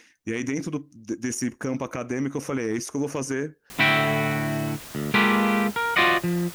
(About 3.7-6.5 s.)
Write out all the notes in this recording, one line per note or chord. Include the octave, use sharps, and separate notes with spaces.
A2 D3 E4 F#4 E5 G5
D2
G#3 A#3 F4 G4 A4 B4
A#4
F4 F#4 C5 D5 D#5 F#5
F3